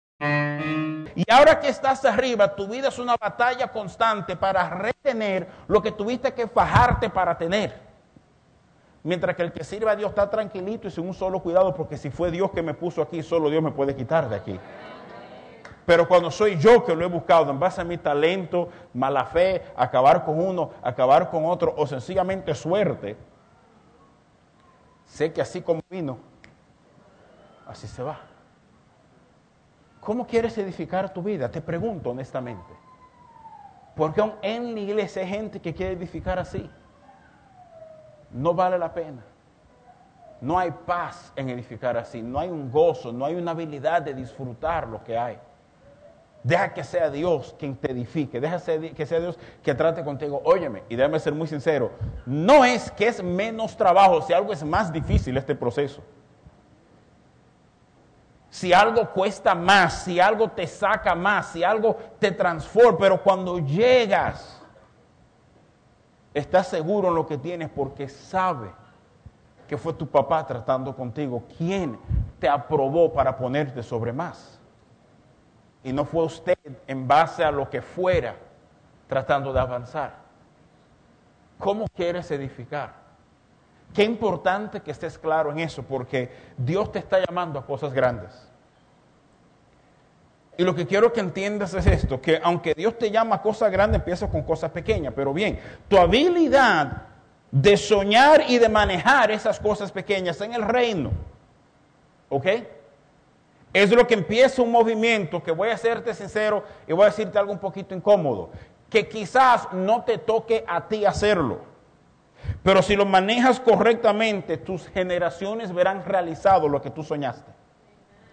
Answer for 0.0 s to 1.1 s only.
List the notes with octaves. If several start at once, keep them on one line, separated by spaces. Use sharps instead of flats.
D3
D#3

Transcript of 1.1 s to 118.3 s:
Y ahora que estás arriba, tu vida es una batalla constante para retener lo que tuviste que fajarte para tener. Mientras que el que sirve a Dios está tranquilito y sin un solo cuidado, porque si fue Dios que me puso aquí, solo Dios me puede quitar de aquí. Pero cuando soy yo que lo he buscado en base a mi talento, mala fe, acabar con uno, acabar con otro, o sencillamente suerte, sé que así como vino, así se va. ¿Cómo quieres edificar tu vida? Te pregunto honestamente. Porque aún en la iglesia hay gente que quiere edificar así. No vale la pena. No hay paz en edificar así. No hay un gozo, no hay una habilidad de disfrutar lo que hay. Deja que sea Dios quien te edifique. Deja que sea Dios que trate contigo. Óyeme, y déjame ser muy sincero. No es que es menos trabajo, si algo es más difícil este proceso si algo cuesta más, si algo te saca más, si algo te transforma, pero cuando llegas, estás seguro en lo que tienes porque sabe que fue tu papá tratando contigo, quien te aprobó para ponerte sobre más. Y no fue usted en base a lo que fuera tratando de avanzar. ¿Cómo quieres edificar? Qué importante que estés claro en eso, porque Dios te está llamando a cosas grandes. Y lo que quiero que entiendas es esto, que aunque Dios te llama cosas grandes, empieza con cosas pequeñas. Pero bien, tu habilidad de soñar y de manejar esas cosas pequeñas en el reino, ¿ok? Es lo que empieza un movimiento que voy a serte sincero y voy a decirte algo un poquito incómodo, que quizás no te toque a ti hacerlo, Pero si lo manejas correctamente, tus generaciones verán realizado lo que tú soñaste.